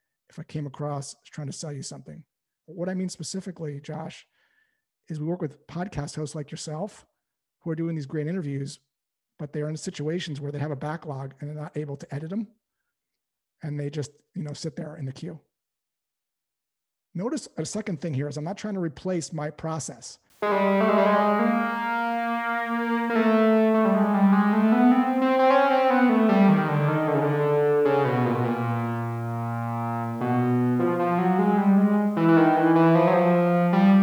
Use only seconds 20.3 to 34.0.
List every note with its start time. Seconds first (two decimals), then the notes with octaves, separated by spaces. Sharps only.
20.42 G#3
20.52 G3
20.81 A3
20.89 G#3
20.98 G3
21.06 G#3
21.39 A#3
23.10 A#3
23.15 A3
23.74 A3
23.85 G3
23.95 G#3
24.14 G3
24.33 G#3
24.53 A3
24.72 B3
24.91 C4
25.22 C4
25.39 C4
25.50 C#4
25.70 C4
25.90 B3
26.09 A3
26.29 G3
26.49 D#3
26.68 D3
26.88 D#3
27.08 D3
27.14 C#3
27.21 D3
27.85 C#3
28.05 B2
28.25 A#2
28.35 B2
28.44 A#2
30.21 B2
30.79 F3
30.99 F3
31.18 F#3
31.39 G#3
31.58 G3
31.78 G#3
32.17 E3
32.28 E3
32.37 D#3
32.56 E3
32.75 E3
32.95 F3
33.07 F#3
33.14 F3
33.73 G3